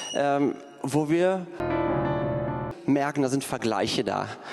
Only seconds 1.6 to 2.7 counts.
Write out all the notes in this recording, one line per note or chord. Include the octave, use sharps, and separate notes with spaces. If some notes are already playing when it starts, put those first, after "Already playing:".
Already playing: E1 D#4 F4
D4 E4
D2 C#3 F#3 C#4
D4
E1 D4
D4